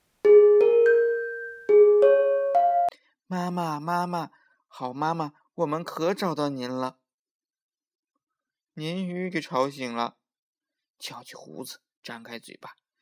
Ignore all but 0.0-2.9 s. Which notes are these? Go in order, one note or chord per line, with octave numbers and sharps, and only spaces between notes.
G#4
A#4
G6
G#4
C#5
F5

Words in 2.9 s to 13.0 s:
：“妈妈，妈妈，好妈妈！”我们可找到您了！鲶鱼给吵醒了，翘起胡子，张开嘴巴，